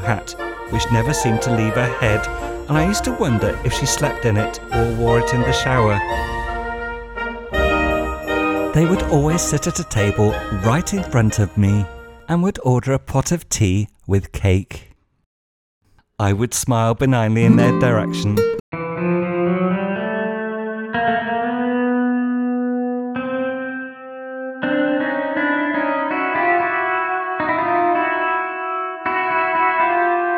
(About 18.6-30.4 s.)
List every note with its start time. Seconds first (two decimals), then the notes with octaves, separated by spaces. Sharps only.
18.73 E3
18.97 F3
19.23 F3
19.47 F#3
19.71 G3
19.96 A3
20.94 A#3
21.08 A3
21.19 A#3
21.43 B3
23.16 C4
24.63 C4 D4
25.00 C#4 D#4
25.37 D4 E4
25.74 C#4 D#4
26.11 E4 F#4
26.35 F4 G4
26.60 E4 F#4
27.40 D#4
27.49 E4
27.58 D#4 F4
27.95 E4 F#4
29.06 E4 F#4
29.30 E4 F#4
29.55 E4 F#4
29.80 F4 G4